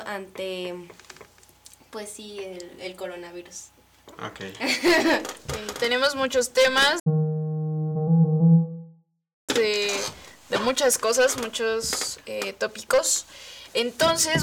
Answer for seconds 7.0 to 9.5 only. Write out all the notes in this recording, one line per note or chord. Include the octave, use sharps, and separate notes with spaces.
D#3
D#3
E3
D#3
E3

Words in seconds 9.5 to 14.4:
de, de muchas cosas, muchos eh, tópicos. Entonces